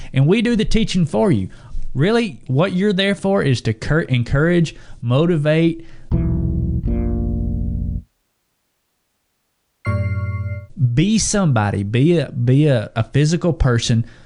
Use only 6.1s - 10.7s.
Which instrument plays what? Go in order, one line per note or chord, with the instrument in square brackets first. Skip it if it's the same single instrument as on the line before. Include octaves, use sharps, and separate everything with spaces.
[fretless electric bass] D#1 B1 E3
F1 A#1 A#2
[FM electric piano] F#2 A2 D5 C#6 F6 C7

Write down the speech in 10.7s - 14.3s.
be somebody, be a be a, a physical person